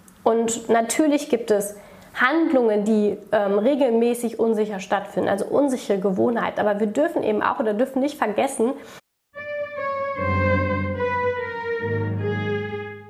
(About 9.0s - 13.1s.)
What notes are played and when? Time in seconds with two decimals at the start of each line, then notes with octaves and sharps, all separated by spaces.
9.36 D5
9.76 C#5
10.17 F#2 D3 G3 B3 C5
10.98 B4
11.38 A#4
11.79 G#2 D#3 F#3 A#3
12.20 G#4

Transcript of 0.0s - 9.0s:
Und natürlich gibt es Handlungen, die ähm, regelmäßig unsicher stattfinden, also unsichere Gewohnheit. Aber wir dürfen eben auch oder dürfen nicht vergessen,